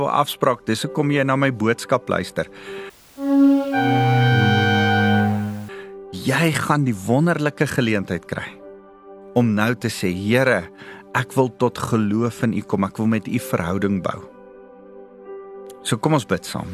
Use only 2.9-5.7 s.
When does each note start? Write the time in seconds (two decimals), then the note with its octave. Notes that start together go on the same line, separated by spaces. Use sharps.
3.16 C#4
3.74 B2 A#4 F#5 G5
4.29 G#2